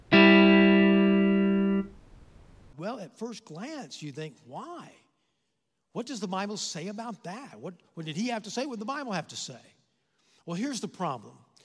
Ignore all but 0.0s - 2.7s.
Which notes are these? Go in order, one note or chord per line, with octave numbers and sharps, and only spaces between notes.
G3 E4